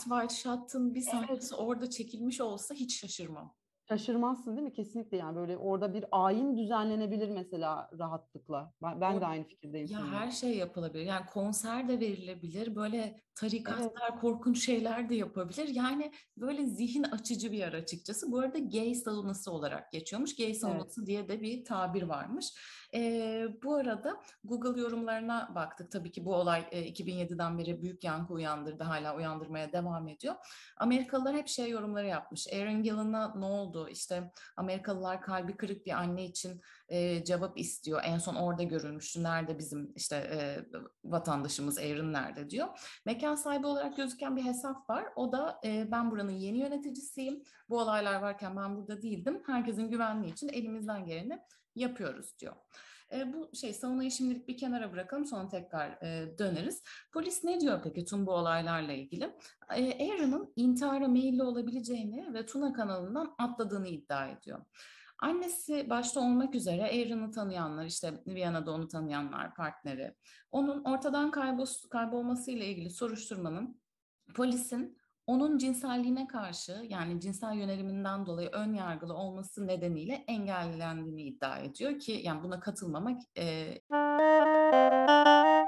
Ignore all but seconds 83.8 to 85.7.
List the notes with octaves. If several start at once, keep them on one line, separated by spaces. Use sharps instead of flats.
D4
D#4 D#5
D4
D#4
D#5
C4 F5
C4
D4
D4 G5
D#4 G5